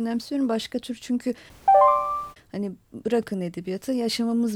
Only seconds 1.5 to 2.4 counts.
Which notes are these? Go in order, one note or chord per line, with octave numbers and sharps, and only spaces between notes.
G5
D5
C6
D6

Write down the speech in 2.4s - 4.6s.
hani bırakın edebiyatı yaşamamız